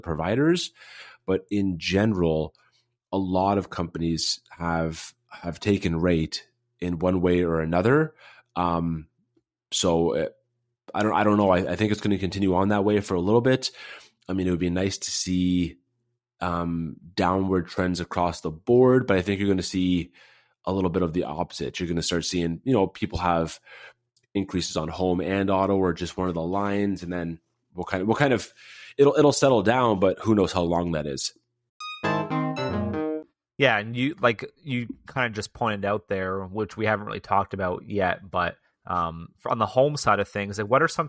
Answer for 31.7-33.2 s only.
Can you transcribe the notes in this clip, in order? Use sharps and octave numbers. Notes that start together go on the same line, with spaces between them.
D#6
G#2 D#3 E4 G#4 C5 A5
D#3 C4
C3 D4 E6
F#2 A#2 G#3
D#3